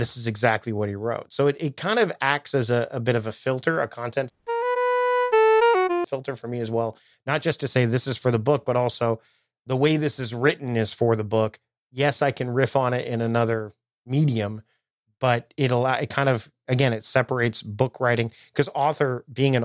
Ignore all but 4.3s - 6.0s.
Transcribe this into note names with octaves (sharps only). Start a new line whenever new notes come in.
A#4
B4
B4
A4
A#4
F#4
F4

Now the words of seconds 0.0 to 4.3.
this is exactly what he wrote. So it, it kind of acts as a, a bit of a filter, a content